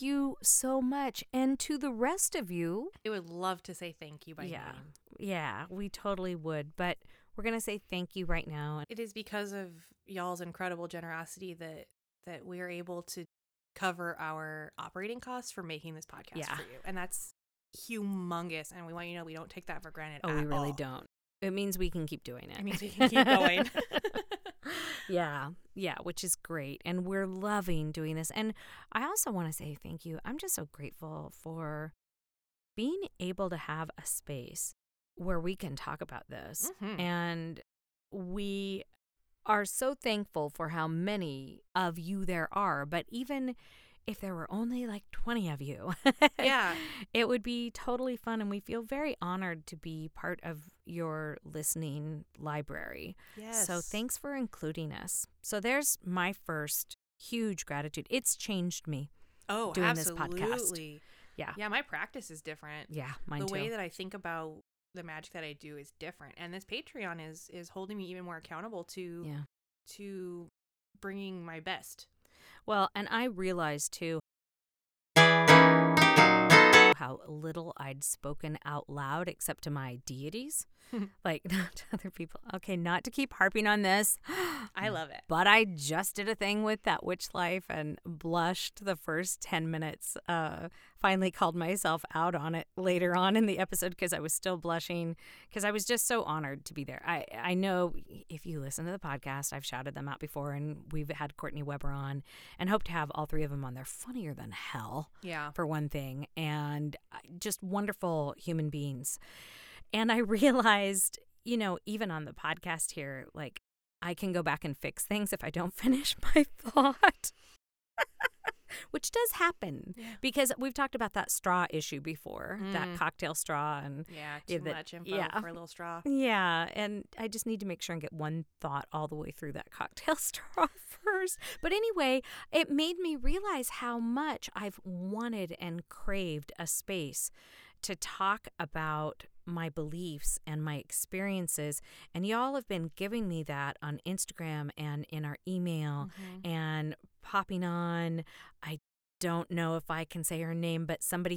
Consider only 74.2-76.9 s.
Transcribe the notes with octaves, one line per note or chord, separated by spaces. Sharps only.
E3 G#4 B4 D5
E3 A#3 C#4 D#4 B4
D#4 G4
A#2 F#3 D#4 F5
F#3 B3 D#4 F4 A4 D#5
F#3 A4 B4 C#5 F#5 A5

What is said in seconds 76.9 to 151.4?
how little I'd spoken out loud except to my deities, like not to other people. Okay, not to keep harping on this. I love it. But I just did a thing with that witch life and blushed the first 10 minutes. Uh, finally called myself out on it later on in the episode because I was still blushing because I was just so honored to be there. I, I know if you listen to the podcast, I've shouted them out before and we've had Courtney Weber on and hope to have all three of them on. They're funnier than hell Yeah. for one thing, and uh, just wonderful human beings. And I realized, you know, even on the podcast here, like I can go back and fix things if I don't finish my thought. Which does happen Yeah. because we've talked about that straw issue before, that Mm. cocktail straw and Yeah. Yeah, Too that- much info yeah. for a little straw. yeah, and I just need to make sure and get one thought all the way through that cocktail straw first. But anyway, it made me realize how much I've wanted and craved a space to talk about my beliefs and my experiences. And y'all have been giving me that on Instagram and in our email and popping on. I don't know if I can say her name, but somebody